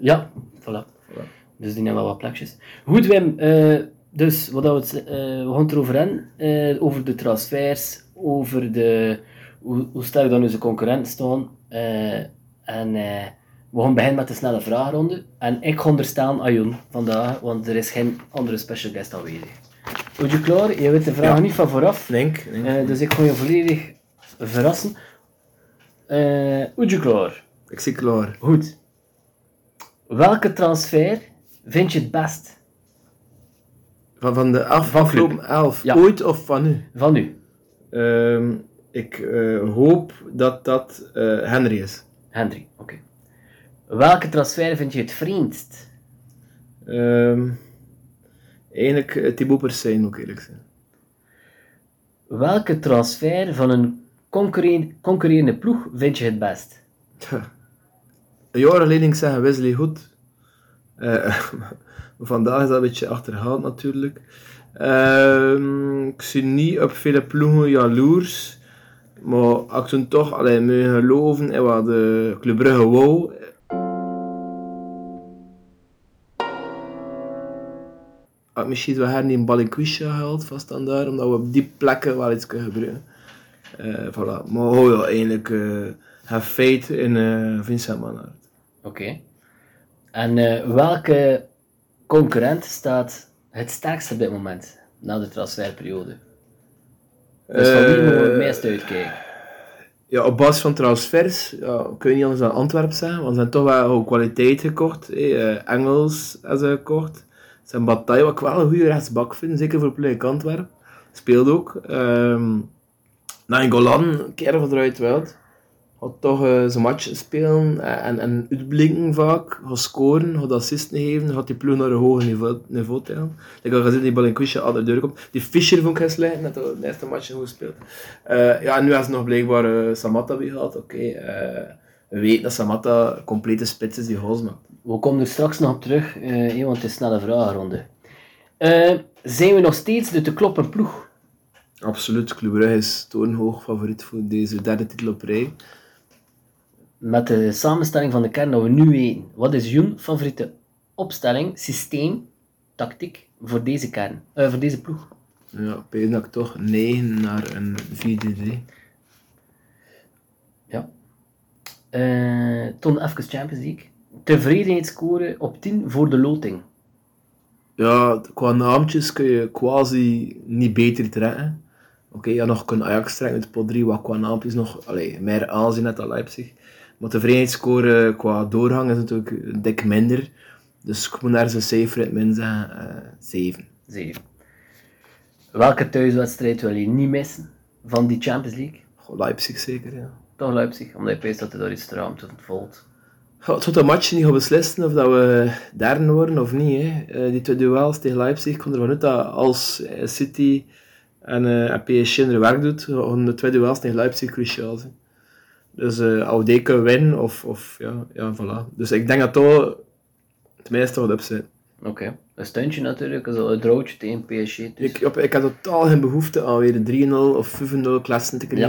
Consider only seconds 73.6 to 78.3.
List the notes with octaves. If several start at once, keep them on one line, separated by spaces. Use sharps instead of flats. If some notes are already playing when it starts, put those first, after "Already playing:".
F#3 C4 F4 A4 F5
C3 E3 C#4 A#4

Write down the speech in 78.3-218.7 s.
had ik misschien wel her niet een Balikwisha gehaald van standaard, omdat we op die plekken wel iets kunnen gebruiken. Eh, voilà. Maar ja, eigenlijk uh, have faith in eh, Vincent Manhart. Oké. En eh, welke concurrent staat het sterkst op dit moment, na de transferperiode? Dus van wie Eh, moeten we het meest uitkijken? Ja, op basis van transfers ja, kun je niet anders dan Antwerpen zeggen, want ze hebben toch wel ook kwaliteit gekocht. eh, Engels hebben ze gekocht. Ze hebben Bataille, wat ik wel een goede rechtsbak vind, zeker voor Plek Antwerpen. Speelt ook. Ehm Golan, kerel van eruit wilt. Gaat toch eh, zijn match spelen en, en uitblinken vaak. Gaat scoren, gaat assisten geven, gaat die ploeg naar een hoger niveau, niveau tillen. Ik had gezien die bal in kusje al de deur komt. Die Fischer vond ik net de eerste match goed gespeeld. Eh, ja, en nu hebben ze nog blijkbaar uh, Samatta bij gehad. Oké, eh, we weten dat Samatta een complete spits is die maakt. We komen er straks nog op terug, eh, want het is snelle vragenronde. Eh, zijn we nog steeds de te kloppen ploeg? Absoluut, Club Brugge is torenhoog favoriet voor deze derde titel op rij. Met de samenstelling van de kern dat we nu weten, wat is jouw favoriete opstelling, systeem, tactiek voor deze kern, eh, voor deze ploeg? Ja, ik dat ik toch 9 naar een 4-3. Ja. Eh toen even Champions League. Tevredenheidsscore op 10 voor de loting. Ja, qua naamtjes kun je quasi niet beter trekken. Oké, ja, nog kunnen Ajax trekken uit pot 3, wat qua naampjes nog allee, meer aanzien net aan Leipzig. Maar de vrijheidsscore qua doorgang is natuurlijk dik minder. Dus ik moet daar zijn cijfer in het min zeggen, eh 7. 7. Welke thuiswedstrijd wil je niet missen van die Champions League? Goh, Leipzig zeker, ja. Toch Leipzig, omdat je weet dat er daar iets ruimte tot volt. Ja, het een match niet gaan beslissen of dat we derde worden of niet. Hè. Eh, die twee duels tegen Leipzig, ik kon ervan uit dat als eh, City en, eh, en PSG hun werk doet, gaan de twee duels tegen Leipzig cruciaal zijn. Dus als die kunnen winnen, of, of ja, ja, voilà. Dus ik denk dat dat tenminste wat op zit. Oké. Een stuntje natuurlijk, een droogje tegen PSG. Dus. Ik, op, ik had totaal geen behoefte aan weer 3-0 of 5-0 klassen te krijgen.